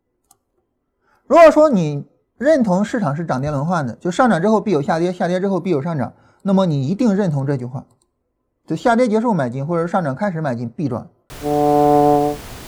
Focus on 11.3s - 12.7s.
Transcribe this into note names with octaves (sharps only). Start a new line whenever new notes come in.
D3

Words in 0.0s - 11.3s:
如果说你认同市场是涨跌轮换的，就上涨之后必有下跌，下跌之后必有上涨。那么你一定认同这句话，就下跌结束买进，或者上涨开始买进必赚。